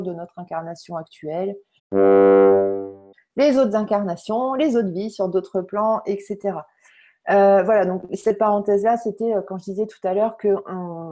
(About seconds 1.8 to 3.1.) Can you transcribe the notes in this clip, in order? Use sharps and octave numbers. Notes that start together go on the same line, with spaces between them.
G2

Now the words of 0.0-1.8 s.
de notre incarnation actuelle,